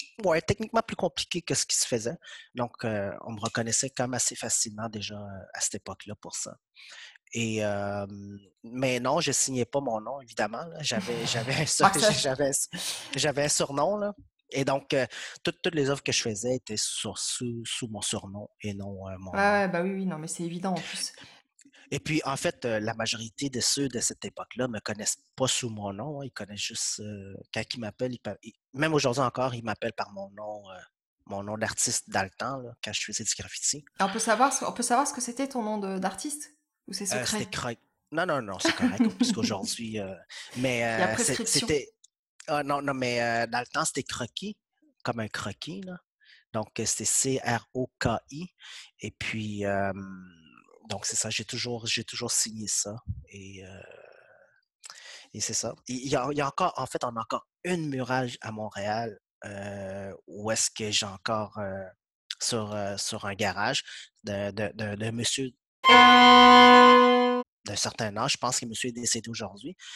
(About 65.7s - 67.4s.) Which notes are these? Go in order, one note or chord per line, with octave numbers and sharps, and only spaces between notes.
B3 C6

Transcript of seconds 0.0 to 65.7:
ouais, techniquement plus compliqué que ce qui se faisait. Donc, euh, on me reconnaissait quand même assez facilement déjà euh, à cette époque-là pour ça. Et euh, mais non, je signais pas mon nom, évidemment. J'avais, j'avais, un, j'avais, j'avais un surnom, là. Et donc, toutes, toutes, les offres que je faisais étaient sur, sous, sous mon surnom et non mon. Ouais, bah oui, oui, non, mais c'est évident en plus. Et puis, en fait, euh, la majorité de ceux de cette époque-là me connaissent pas sous mon nom. Hein. Ils connaissent juste euh, quand ils m'appellent. même aujourd'hui encore, ils m'appellent par mon nom, euh, mon nom d'artiste dans le temps, là, quand je faisais du graffiti. on peut savoir, on peut savoir ce que c'était ton nom d'artiste? Ou c'est secret? Non, non, non, c'est correct parce qu'aujourd'hui, mais c'était. Ah, non, non, mais dans le temps, c'était croquis, comme un croquis, là. Donc, c'était C-R-O-K-I. Et puis, donc c'est ça, j'ai toujours, j'ai toujours signé ça. Et, euh, c'est ça. Il y, a, encore, en fait, on a encore une murale à Montréal euh, où est-ce que j'ai encore euh, sur, un garage de, monsieur